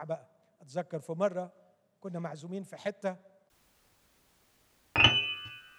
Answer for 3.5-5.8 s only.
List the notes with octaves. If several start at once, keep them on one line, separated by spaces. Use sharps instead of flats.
D#7 E7 F#7